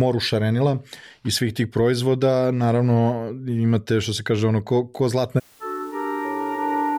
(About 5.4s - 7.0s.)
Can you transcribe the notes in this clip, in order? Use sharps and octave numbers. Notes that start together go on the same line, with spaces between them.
D4 F#4 A4
D4 G4 A#4
A2
D4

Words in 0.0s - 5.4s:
moru šarenila i svih tih proizvoda, naravno imate što se kaže ono ko, ko zlatna